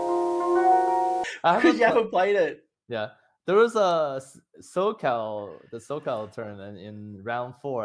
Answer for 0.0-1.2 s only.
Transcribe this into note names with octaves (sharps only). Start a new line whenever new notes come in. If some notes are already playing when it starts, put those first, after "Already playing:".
Already playing: F3 G#3 D#4
F4
F4
F#4
A#4
A#4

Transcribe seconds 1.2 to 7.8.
I haven't you haven't played it. Yeah, there was a SoCal, the SoCal tournament in round four.